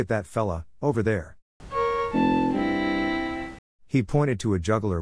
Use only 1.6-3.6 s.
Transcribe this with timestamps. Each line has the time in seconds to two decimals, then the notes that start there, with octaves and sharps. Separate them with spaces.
1.72 A#4 C#5
2.13 F1 A5
2.54 G2 C4 E4